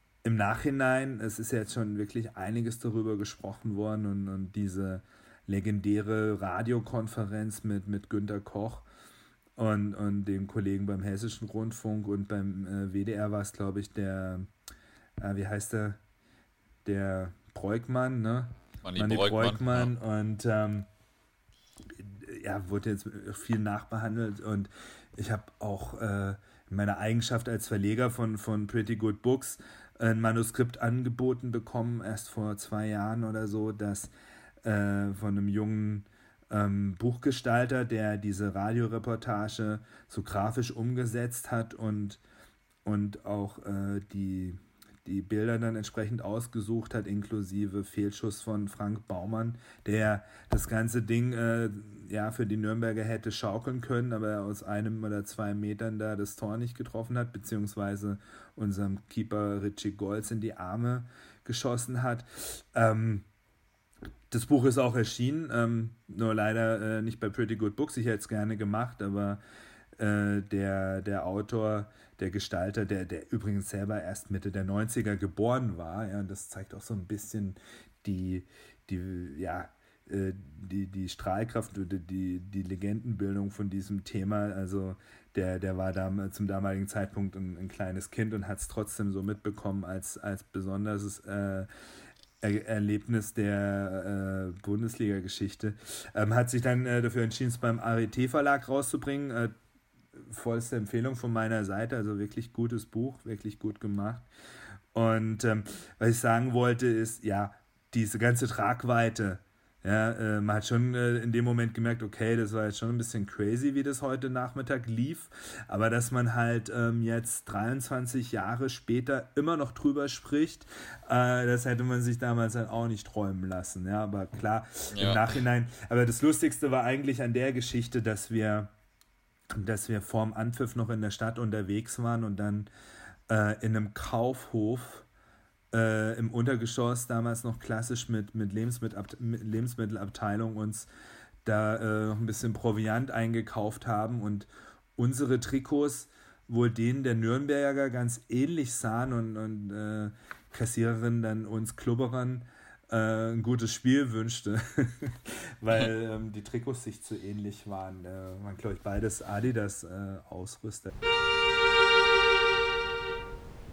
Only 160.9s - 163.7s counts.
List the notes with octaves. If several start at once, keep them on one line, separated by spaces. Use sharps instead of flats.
G4 A#4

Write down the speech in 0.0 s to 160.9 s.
im Nachhinein, es ist ja jetzt schon wirklich einiges darüber gesprochen worden und, und diese legendäre Radiokonferenz mit, mit Günter Koch und, und dem Kollegen beim Hessischen Rundfunk und beim äh, WDR war es, glaube ich, der, äh, wie heißt der, der Breukmann, ne? Manni, Manni Breukmann, ja. und ähm, ja, wurde jetzt viel nachbehandelt und ich habe auch äh, in meiner Eigenschaft als Verleger von, von Pretty Good Books ein Manuskript angeboten bekommen, erst vor zwei Jahren oder so, das äh, von einem jungen ähm, Buchgestalter, der diese Radioreportage so grafisch umgesetzt hat und, und auch äh, die die Bilder dann entsprechend ausgesucht hat, inklusive Fehlschuss von Frank Baumann, der das ganze Ding äh, ja für die Nürnberger hätte schaukeln können, aber aus einem oder zwei Metern da das Tor nicht getroffen hat, beziehungsweise unserem Keeper Richie Golds in die Arme geschossen hat. Ähm, das Buch ist auch erschienen, ähm, nur leider äh, nicht bei Pretty Good Books. Ich hätte es gerne gemacht, aber äh, der, der Autor, der Gestalter, der, der übrigens selber erst Mitte der 90er geboren war. Ja, und das zeigt auch so ein bisschen die, die, ja, äh, die, die Strahlkraft oder die, die Legendenbildung von diesem Thema. Also der, der war da zum damaligen Zeitpunkt ein, ein kleines Kind und hat es trotzdem so mitbekommen als, als besonderes äh, Erlebnis der äh, Bundesliga-Geschichte. Ähm, hat sich dann äh, dafür entschieden, es beim ART-Verlag rauszubringen. Vollste Empfehlung von meiner Seite. Also wirklich gutes Buch, wirklich gut gemacht. Und ähm, was ich sagen wollte, ist, ja, diese ganze Tragweite. Ja, äh, man hat schon äh, in dem Moment gemerkt, okay, das war jetzt schon ein bisschen crazy, wie das heute Nachmittag lief. Aber dass man halt ähm, jetzt 23 Jahre später immer noch drüber spricht, äh, das hätte man sich damals halt auch nicht träumen lassen. Ja, aber klar, ja. im Nachhinein. Aber das Lustigste war eigentlich an der Geschichte, dass wir dass wir vorm Anpfiff noch in der Stadt unterwegs waren und dann äh, in einem Kaufhof äh, im Untergeschoss damals noch klassisch mit, mit, Lebensmittelab mit Lebensmittelabteilung uns da äh, ein bisschen Proviant eingekauft haben und unsere Trikots wohl denen der Nürnberger ganz ähnlich sahen und, und äh, Kassiererin dann uns Klubberern äh, ein gutes Spiel wünschte, weil ähm, die Trikots sich zu ähnlich waren. Äh, waren, glaube ich, beides Adidas-Ausrüster.